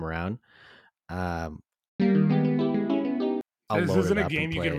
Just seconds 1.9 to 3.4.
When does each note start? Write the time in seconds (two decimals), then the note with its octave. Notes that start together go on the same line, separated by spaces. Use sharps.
2.00 G3 A#3
2.15 D#3
2.30 G#3 B3 G4
2.45 B3
2.59 E4 G4
2.74 G#3
2.90 C#4 E4
3.05 B3
3.20 D#4 G4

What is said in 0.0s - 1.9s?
around um